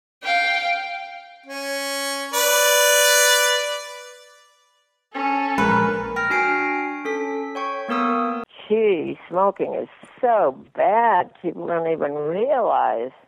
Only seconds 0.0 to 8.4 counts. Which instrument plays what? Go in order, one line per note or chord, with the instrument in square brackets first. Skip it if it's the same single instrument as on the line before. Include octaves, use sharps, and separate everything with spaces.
[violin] F5 G5
[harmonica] C#4
B4 D5
[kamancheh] C#4 A4
[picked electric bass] A#1 G#3 [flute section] A#4 [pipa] B4
[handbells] G5 F6 A#6
D4 F#4 G#5 C7 D7
C#4 A4 B6
C#5 G5 C#6
A#3 B3 A#4 D#6 E6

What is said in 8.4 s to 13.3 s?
gee, smoking is so bad. People don't even realize